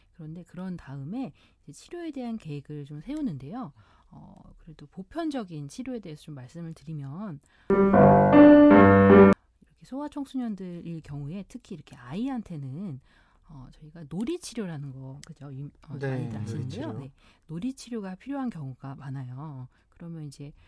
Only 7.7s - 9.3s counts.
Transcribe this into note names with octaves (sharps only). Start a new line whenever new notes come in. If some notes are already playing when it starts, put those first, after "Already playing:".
Already playing: G3
G1
D4
G2
G3